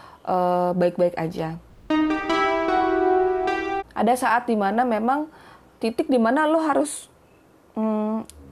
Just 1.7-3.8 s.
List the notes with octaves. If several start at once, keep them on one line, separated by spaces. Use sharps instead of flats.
D#4
G4
E4
E4
F#4
G4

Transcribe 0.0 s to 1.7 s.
uh, baik-baik aja.